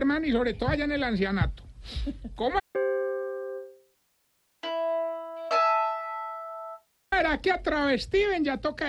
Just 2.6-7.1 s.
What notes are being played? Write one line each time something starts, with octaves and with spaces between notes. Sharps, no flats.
G4 C5
E4
E5 G#5 A5